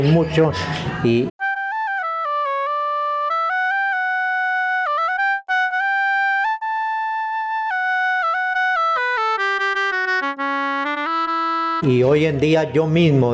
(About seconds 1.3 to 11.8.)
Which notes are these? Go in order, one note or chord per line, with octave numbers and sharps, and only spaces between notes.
G5
G5
A5
G5
F#5
E5
D5
C#5
D5
E5
F#5
G5
F#5
D5
E5
F#5
G5
F#5
F#5
G5
A5
A5
F#5
E5
F#5
F#5
E5
B4
A4
G4
G4
G4
F#4
F#4
C#4
C#4
D4
D4
E4
E4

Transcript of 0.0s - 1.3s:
mucho y,